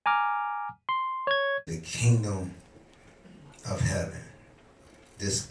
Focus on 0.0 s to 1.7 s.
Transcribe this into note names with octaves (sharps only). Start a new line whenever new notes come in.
G#5 A#5 D6 F6
C6
C#5 G#6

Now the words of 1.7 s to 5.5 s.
the kingdom of heaven. This